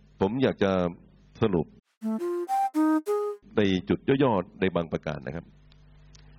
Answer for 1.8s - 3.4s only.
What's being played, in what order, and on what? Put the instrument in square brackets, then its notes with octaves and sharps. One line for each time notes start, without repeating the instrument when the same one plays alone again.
[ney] A3
F4
G5
D#4
G#4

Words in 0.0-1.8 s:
ผมอยากจะสรุป